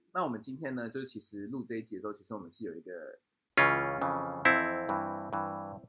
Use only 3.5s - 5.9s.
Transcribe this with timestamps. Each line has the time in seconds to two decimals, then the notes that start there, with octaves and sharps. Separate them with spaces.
3.57 C#2 C#3 E3 C#4 F4
4.01 F2 C#3 E3
4.45 F2 E3 C4 E4
4.89 G2 E3
5.33 G2 E3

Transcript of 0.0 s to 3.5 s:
那我们今天呢，就是其实录这一集的时候，其实我们是有一个